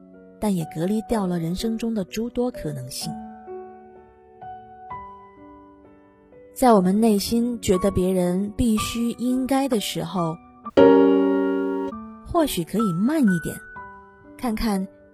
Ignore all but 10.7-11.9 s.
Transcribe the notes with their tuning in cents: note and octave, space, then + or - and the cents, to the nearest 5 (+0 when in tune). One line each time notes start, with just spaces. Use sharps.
G3 -15 C#4 +5 A#4 +0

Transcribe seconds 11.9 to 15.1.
或许可以慢一点。看看，